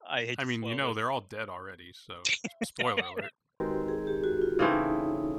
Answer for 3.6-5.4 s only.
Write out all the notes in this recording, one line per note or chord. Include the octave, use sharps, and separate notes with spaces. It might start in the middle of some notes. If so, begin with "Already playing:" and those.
Already playing: D#3 G#3 C4 F#4 G4 B4
G#4
G4
F#4
F4
C#3 E3 A3 C4 D#4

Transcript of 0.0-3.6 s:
I hate. I to mean, you know, it. they're all dead already, so spoiler alert.